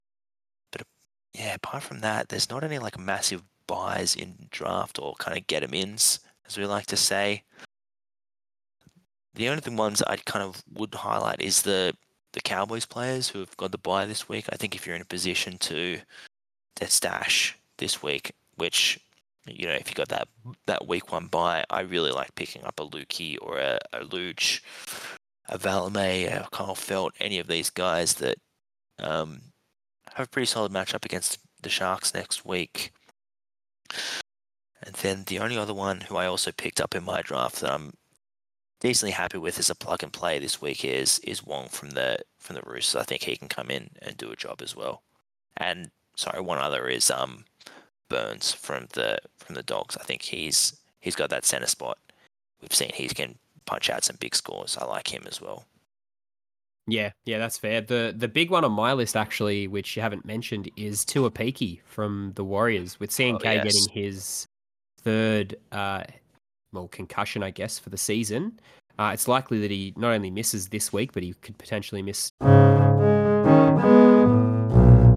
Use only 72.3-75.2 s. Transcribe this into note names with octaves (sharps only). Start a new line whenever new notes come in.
G#2 C#3
G#3
D#3 C#4
G#3 B3
A2
B1 A#2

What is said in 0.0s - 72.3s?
But yeah, apart from that, there's not any like massive buys in draft or kind of get them ins, as we like to say. The only ones I kind of would highlight is the the Cowboys players who have got the buy this week. I think if you're in a position to to stash this week, which you know, if you got that that week one buy, I really like picking up a Lukey or a, a Luch, a Valemei, a Kyle Feldt, any of these guys that um, have a pretty solid matchup against the Sharks next week. And then the only other one who I also picked up in my draft that I'm decently happy with as a plug and play this week is is Wong from the from the Roosters. I think he can come in and do a job as well. And sorry, one other is um Burns from the from the Dogs. I think he's he's got that center spot. We've seen he can punch out some big scores. I like him as well. Yeah, yeah, that's fair. The the big one on my list actually, which you haven't mentioned, is Tuaupiki from the Warriors, with CNK oh, yes. getting his third uh, well concussion, I guess, for the season. Uh, it's likely that he not only misses this week, but he could potentially miss